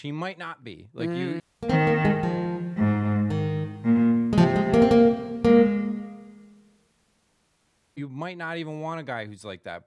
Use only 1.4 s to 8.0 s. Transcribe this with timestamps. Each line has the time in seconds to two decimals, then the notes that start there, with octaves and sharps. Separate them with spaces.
1.63 A#3
1.69 D#3 C4
1.87 A#3
2.05 G#3
2.23 F3
2.77 G#2
3.30 D#3
3.84 A#2
4.33 G#3
4.38 C3 F3
4.56 G#3
4.74 A#3
4.82 C4
4.91 A#3
5.45 G#3 A#3